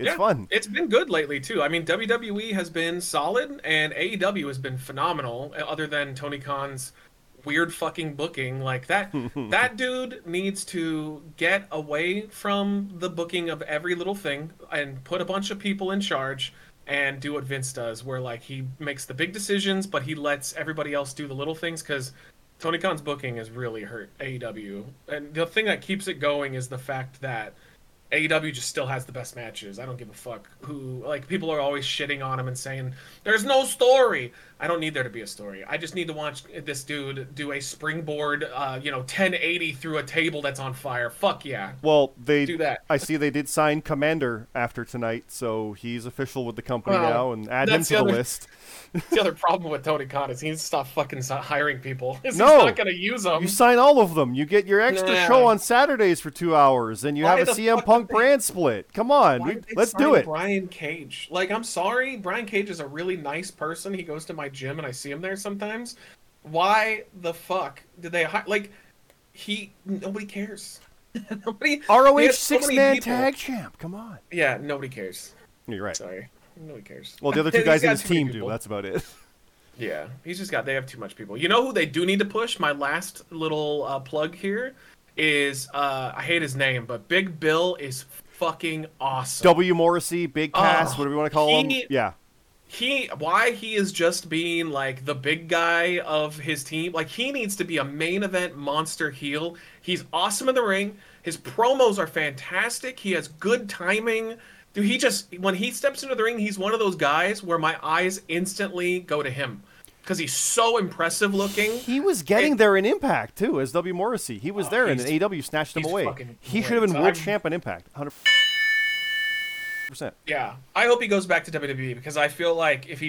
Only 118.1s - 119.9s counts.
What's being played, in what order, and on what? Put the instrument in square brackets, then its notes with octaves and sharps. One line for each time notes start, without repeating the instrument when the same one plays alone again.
[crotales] A6 C#7 F#7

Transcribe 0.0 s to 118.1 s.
It's Yeah, fun. It's been good lately too. I mean, WWE has been solid, and AEW has been phenomenal. Other than Tony Khan's weird fucking booking, like that, that dude needs to get away from the booking of every little thing and put a bunch of people in charge and do what Vince does, where like he makes the big decisions, but he lets everybody else do the little things because. Tony Khan's booking has really hurt AEW, and the thing that keeps it going is the fact that AEW just still has the best matches. I don't give a fuck who like people are always shitting on him and saying there's no story. I don't need there to be a story. I just need to watch this dude do a springboard uh, you know, 1080 through a table that's on fire. Fuck yeah. Well, they Do that. I see they did sign Komander after tonight, so he's official with the company Well, now, and add him to the the other- list. The other problem with Tony Khan is he needs to stop fucking hiring people. He's No. not gonna use them. You sign all of them. You get your extra Nah. show on Saturdays for two hours, and you Why have a CM Punk did they- brand split. Come on, we, let's do it. Brian Cage. Like, I'm sorry, Brian Cage is a really nice person. He goes to my gym and I see him there sometimes. Why the fuck did they hi- like? He nobody cares. nobody. ROH they have so six man people. tag champ. Come on. Yeah, nobody cares. You're right. Sorry, nobody cares. Well, the other two He's guys in his team do. That's about it. Yeah, he's just got. They have too much people. You know who they do need to push? My last little uh, plug here is uh, I hate his name, but Big Bill is fucking awesome. W Morrissey, Big Cass, Oh, whatever you want to call he- him. Yeah. he why he is just being like the big guy of his team like he needs to be a main event monster heel he's awesome in the ring his promos are fantastic he has good timing dude he just when he steps into the ring he's one of those guys where my eyes instantly go to him because he's so impressive looking He was getting And- there in Impact too, as W Morrissey. He was Oh, there, and he's- AEW snatched him away. He should have been great. world I'm- champ in Impact, 100.